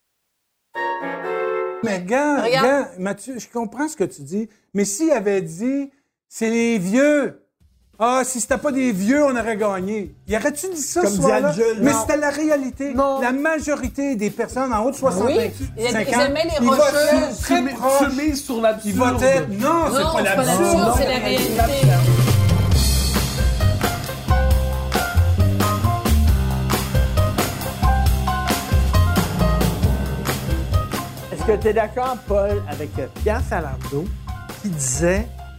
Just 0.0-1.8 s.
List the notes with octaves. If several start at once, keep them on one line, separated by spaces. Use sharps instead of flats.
C#2 A#2 C#5 A#5
D#2 E3 F3 G3 A#3 C#4
F#4 A4 C5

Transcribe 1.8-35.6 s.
mais gars, Regarde. gars, Mathieu, je comprends ce que tu dis, mais s'il avait dit, c'est les vieux. Ah, si c'était pas des vieux, on aurait gagné. Y aurait-tu dit ça Comme ce soir-là? Mais c'était la réalité. Non. La majorité des personnes en haut de 65 Oui, ils ans, ils aimaient les ils votaient rocheuses. très proches. sur Ils l'absurde. votaient, non, c'est Non, pas c'est pas l'absurde, c'est la réalité. Que tu es d'accord, Paul, avec Pierre Falardeau, qui disait,